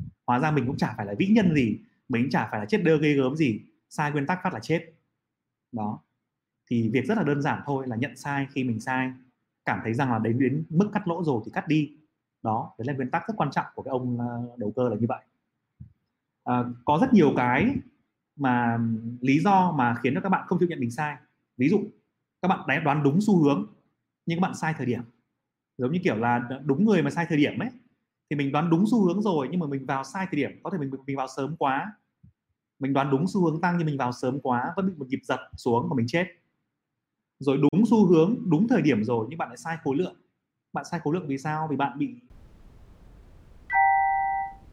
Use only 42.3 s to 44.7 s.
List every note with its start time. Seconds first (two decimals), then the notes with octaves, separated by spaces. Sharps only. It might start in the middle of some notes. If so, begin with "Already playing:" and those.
43.70 G5 A#5 G6 B6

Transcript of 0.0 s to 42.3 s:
hóa ra mình cũng chả phải là vĩ nhân gì mình cũng chả phải là chết đơ ghê gớm gì sai nguyên tắc phát là chết. Đó. Thì việc rất là đơn giản thôi là nhận sai khi mình sai cảm thấy rằng là đến đến mức cắt lỗ rồi thì cắt đi. Đó đấy là nguyên tắc rất quan trọng của cái ông ờ, đầu cơ là như vậy. À, có rất nhiều cái mà lý do mà khiến cho các bạn không chịu nhận mình sai. Ví dụ các bạn đoán đúng xu hướng nhưng các bạn sai thời điểm. Giống như kiểu là đúng người mà sai thời điểm ấy thì mình đoán đúng xu hướng rồi nhưng mà mình vào sai thời điểm có thể mình mình vào sớm quá. Mình đoán đúng xu hướng tăng nhưng mình vào sớm quá vẫn bị một nhịp giật xuống và mình chết rồi đúng xu hướng, đúng thời điểm rồi nhưng bạn lại sai khối lượng. Bạn sai khối lượng vì sao? Vì bạn bị